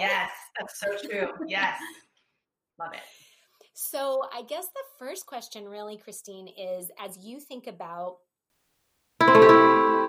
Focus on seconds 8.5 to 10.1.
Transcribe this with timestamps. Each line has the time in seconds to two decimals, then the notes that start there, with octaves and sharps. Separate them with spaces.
9.20 E4
9.28 C4
9.35 A3
9.42 G4
9.49 E4